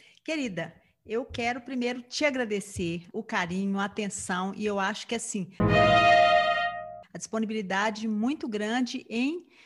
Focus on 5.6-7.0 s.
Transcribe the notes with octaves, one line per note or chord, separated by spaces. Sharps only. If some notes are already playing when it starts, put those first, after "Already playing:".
Already playing: A#1 G#2 E3 G#3
D#5 F5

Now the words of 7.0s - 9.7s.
a disponibilidade muito grande em